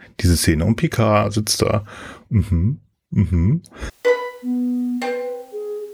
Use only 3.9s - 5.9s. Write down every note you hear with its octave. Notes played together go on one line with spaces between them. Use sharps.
B4 B5
B3
C4 B4
G#4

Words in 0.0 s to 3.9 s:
diese Szene. Und Picard sitzt da. Mhm, mhm.